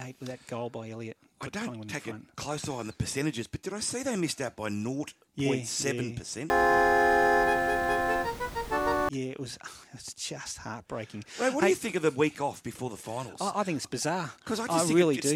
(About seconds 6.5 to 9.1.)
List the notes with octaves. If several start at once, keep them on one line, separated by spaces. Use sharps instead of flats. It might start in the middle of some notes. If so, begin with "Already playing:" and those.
Already playing: C4 F4 G#4
G#4 G#5
G#4 G#5
G#4 G#5
A4 A5
A#4 A#5
B4 B5
A#4 A#5
D4 F#4 A4 A5
A#4 A#5